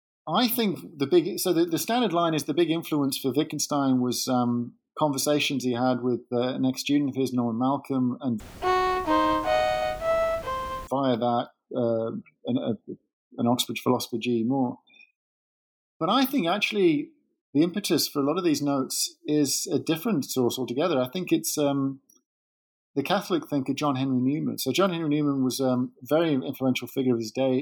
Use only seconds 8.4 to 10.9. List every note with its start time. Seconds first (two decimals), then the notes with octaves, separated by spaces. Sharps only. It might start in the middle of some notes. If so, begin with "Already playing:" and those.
8.63 F#4
9.07 D#4 C5
9.45 D#5 F#5
10.02 E5
10.44 C5